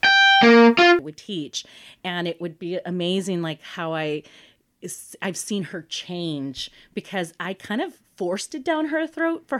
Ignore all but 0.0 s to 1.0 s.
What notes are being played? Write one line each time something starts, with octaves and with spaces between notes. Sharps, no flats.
G5
A#3
F4